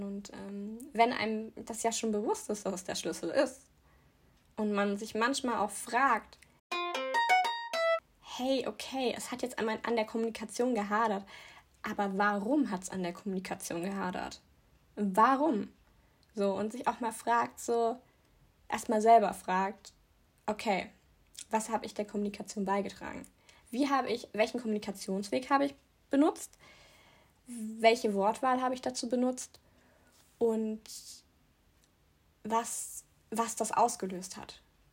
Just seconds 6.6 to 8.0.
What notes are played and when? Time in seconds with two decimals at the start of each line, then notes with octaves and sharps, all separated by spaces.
6.72 F4
6.95 C4
7.14 A#5
7.29 F#5
7.44 A#5
7.73 E5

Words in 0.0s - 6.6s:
Und ähm, wenn einem das ja schon bewusst ist, es der Schlüssel ist, und man sich manchmal auch fragt,